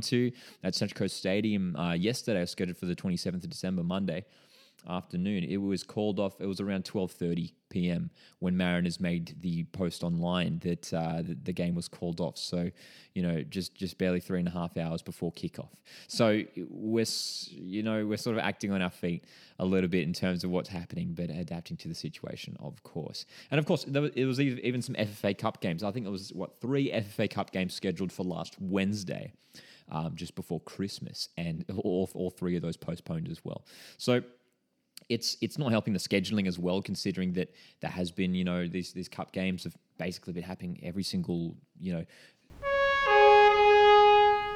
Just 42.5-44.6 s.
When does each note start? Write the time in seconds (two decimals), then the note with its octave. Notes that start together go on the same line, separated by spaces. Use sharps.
42.64 C#5
43.07 G#4
43.49 G#4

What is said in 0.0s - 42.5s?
to at Central Coast Stadium uh, yesterday, scheduled for the 27th of December, Monday afternoon. It was called off. It was around 12:30 p.m. when Mariners made the post online that uh, the, the, game was called off. So, you know, just just barely three and a half hours before kickoff. So we're you know we're sort of acting on our feet a little bit in terms of what's happening, but adapting to the situation, of course. And of course, it was even some FFA Cup games. I think it was what three FFA Cup games scheduled for last Wednesday. Um, just before Christmas, and all, all three of those postponed as well. So it's it's not helping the scheduling as well, considering that there has been you know these these cup games have basically been happening every single you know